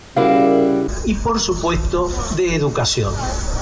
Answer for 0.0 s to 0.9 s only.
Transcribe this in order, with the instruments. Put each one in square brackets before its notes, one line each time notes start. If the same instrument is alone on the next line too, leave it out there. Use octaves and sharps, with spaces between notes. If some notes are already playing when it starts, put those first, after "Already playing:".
[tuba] C#3 [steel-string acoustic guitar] G3 E4 F#4 [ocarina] A#4 [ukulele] F5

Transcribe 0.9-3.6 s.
y por supuesto de educación.